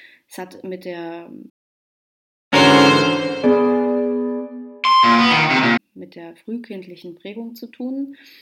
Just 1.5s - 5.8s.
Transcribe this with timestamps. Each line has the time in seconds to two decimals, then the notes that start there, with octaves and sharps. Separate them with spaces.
2.53 G#2 D3 E3 C#4 F#4 A#4 C5
3.43 B3 G#4 D5
4.85 C6
5.04 A#2
5.18 B3
5.31 D#3
5.50 C3
5.63 A#2